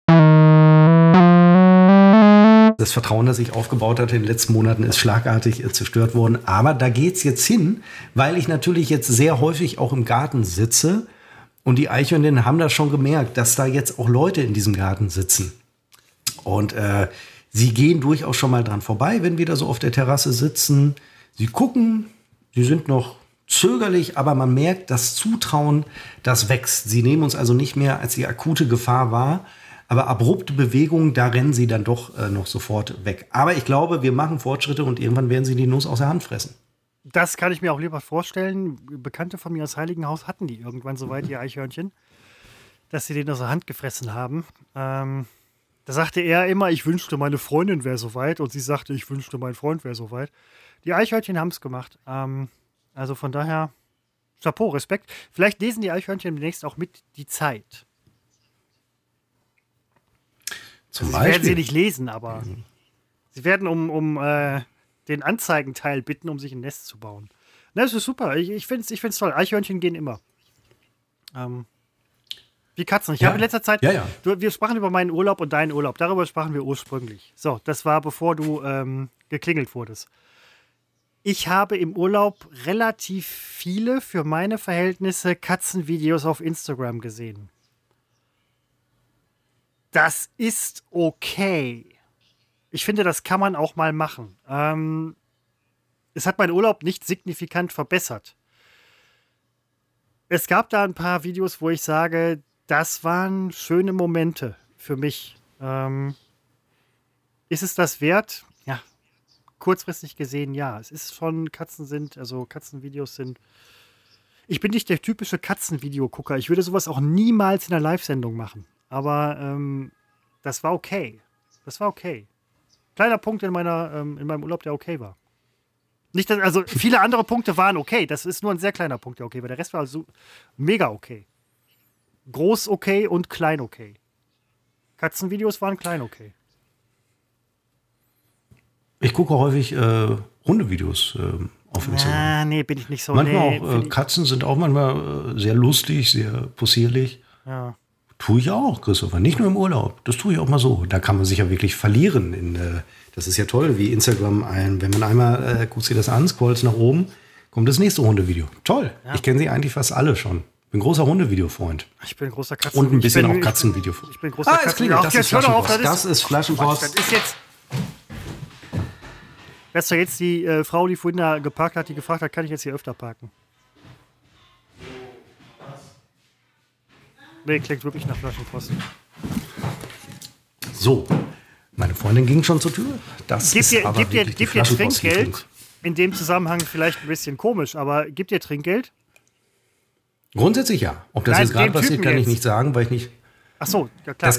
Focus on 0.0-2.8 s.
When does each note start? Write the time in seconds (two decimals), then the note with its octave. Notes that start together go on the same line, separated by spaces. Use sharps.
0.08 E3
0.19 D#3
0.87 E3
1.14 F#3
1.20 F3
1.55 F#3
1.89 G3
2.13 A3
2.22 G#3
2.44 A3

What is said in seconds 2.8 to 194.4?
das Vertrauen, das sich aufgebaut hat in den letzten Monaten, ist schlagartig äh, zerstört worden. Aber da geht's jetzt hin, weil ich natürlich jetzt sehr häufig auch im Garten sitze. Und die Eichhörnchen haben das schon gemerkt, dass da jetzt auch Leute in diesem Garten sitzen. Und äh, sie gehen durchaus schon mal dran vorbei, wenn wir da so auf der Terrasse sitzen. Sie gucken, sie sind noch zögerlich, aber man merkt, das Zutrauen, das wächst. Sie nehmen uns also nicht mehr als die akute Gefahr wahr. Aber abrupte Bewegungen, da rennen sie dann doch äh, noch sofort weg. Aber ich glaube, wir machen Fortschritte und irgendwann werden sie die Nuss aus der Hand fressen. Das kann ich mir auch lieber vorstellen. Bekannte von mir aus Heiligenhaus hatten die irgendwann soweit, die Eichhörnchen, dass sie den aus der Hand gefressen haben. Ähm, da sagte er immer, ich wünschte, meine Freundin wäre soweit. Und sie sagte, ich wünschte, mein Freund wäre soweit. Die Eichhörnchen haben es gemacht. Ähm, also von daher, Chapeau, Respekt. Vielleicht lesen die Eichhörnchen demnächst auch mit die Zeit. Zum also, Beispiel. werden sie nicht lesen, aber mhm. sie werden um, um äh, den Anzeigenteil bitten, um sich ein Nest zu bauen. das ist super. Ich, ich finde es ich find's toll. Eichhörnchen gehen immer. Ähm, wie Katzen. Ich ja. habe in letzter Zeit, ja, ja. Du, wir sprachen über meinen Urlaub und deinen Urlaub. Darüber sprachen wir ursprünglich. So, das war bevor du ähm, geklingelt wurdest. Ich habe im Urlaub relativ viele für meine Verhältnisse Katzenvideos auf Instagram gesehen. Das ist okay. Ich finde, das kann man auch mal machen. Ähm, es hat meinen Urlaub nicht signifikant verbessert. Es gab da ein paar Videos, wo ich sage, das waren schöne Momente für mich. Ähm, ist es das wert? Kurzfristig gesehen, ja. Es ist schon, Katzen sind, also Katzenvideos sind. Ich bin nicht der typische Katzenvideogucker. Ich würde sowas auch niemals in einer Live-Sendung machen. Aber ähm, das war okay. Das war okay. Kleiner Punkt in, meiner, ähm, in meinem Urlaub, der okay war. Nicht, dass, also viele andere Punkte waren okay. Das ist nur ein sehr kleiner Punkt, der okay war. Der Rest war so mega okay. Groß okay und klein okay. Katzenvideos waren klein okay. Ich gucke häufig äh, Hundevideos äh, auf Instagram. Ah, nee, bin ich nicht so. Manchmal nee, auch, äh, Katzen sind auch manchmal äh, sehr lustig, sehr possierlich. Ja. Tue ich auch, Christopher. Nicht nur im Urlaub. Das tue ich auch mal so. Da kann man sich ja wirklich verlieren. In, äh, das ist ja toll, wie Instagram ein, wenn man einmal, äh, guckt sich das an, scrollt nach oben, kommt das nächste Hundevideo. Toll. Ja. Ich kenne sie eigentlich fast alle schon. Bin großer Hundevideofreund. Ich bin ein großer Katzen. Und ein bisschen auch Katzenvideofreund. Ich bin großer ah, Katzen. Das, das, das, ist Flaschenpost. Das ist jetzt das ist doch jetzt die äh, Frau, die vorhin da geparkt hat, die gefragt hat, kann ich jetzt hier öfter parken? Nee, klingt wirklich nach Flaschenpost. So, meine Freundin ging schon zur Tür. Das gib dir, aber gib dir, gib dir Trinkgeld. In dem Zusammenhang vielleicht ein bisschen komisch, aber gib dir Trinkgeld? Grundsätzlich ja. Ob das Nein, jetzt gerade passiert, Typen kann ich jetzt. nicht sagen, weil ich nicht. Ach so, ja klar. Das